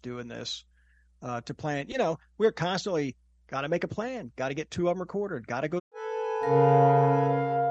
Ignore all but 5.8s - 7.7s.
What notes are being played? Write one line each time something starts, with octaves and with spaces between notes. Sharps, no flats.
A4 B4 G#5
C#3 A#4 F5
F5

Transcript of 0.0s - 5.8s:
doing this uh, to plan. You know, we're constantly got to make a plan, got to get two of them recorded, got to go